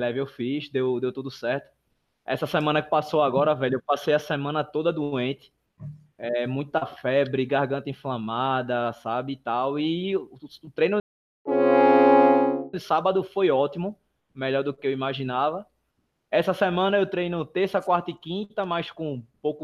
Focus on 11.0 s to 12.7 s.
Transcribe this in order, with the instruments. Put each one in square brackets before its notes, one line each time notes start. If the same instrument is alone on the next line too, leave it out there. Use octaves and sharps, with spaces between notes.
[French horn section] C#3 C4 C#4 F4 G#4